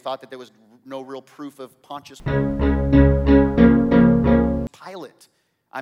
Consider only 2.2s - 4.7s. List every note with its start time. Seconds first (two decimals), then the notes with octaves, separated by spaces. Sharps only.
2.26 C#2 C#3 G#3 C#4
2.59 C#2 C#3 G#3 C#4
2.93 C#2 C#3 G#3 C#4
3.25 C#2 C#3 G#3 C#4
3.57 C#2 C#3 F3 A#3 C#4
3.91 C#2 C#3 F3 A#3 C#4
4.23 C#2 C#3 F3 A#3 C#4